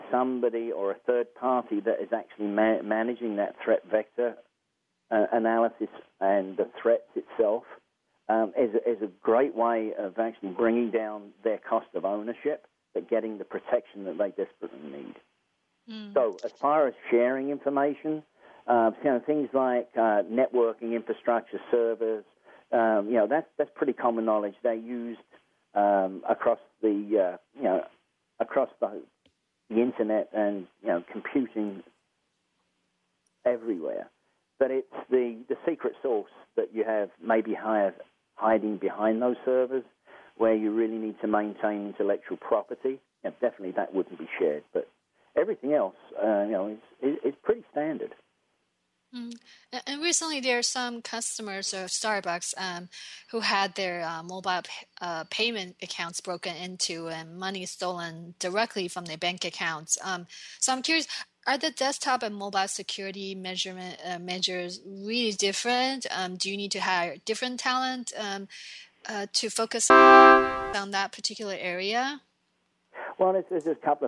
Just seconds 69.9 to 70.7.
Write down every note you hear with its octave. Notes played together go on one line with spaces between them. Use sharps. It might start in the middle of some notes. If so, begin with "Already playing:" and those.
Already playing: C4 E4 G4